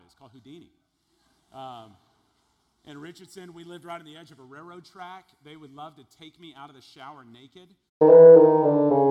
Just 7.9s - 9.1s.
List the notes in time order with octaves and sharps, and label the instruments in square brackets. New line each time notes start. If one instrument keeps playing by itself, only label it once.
[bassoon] D#3
E3
D#3
D3
C#3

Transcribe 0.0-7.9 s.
It's called Houdini. Um, in Richardson, we lived right on the edge of a railroad track. They would love to take me out of the shower naked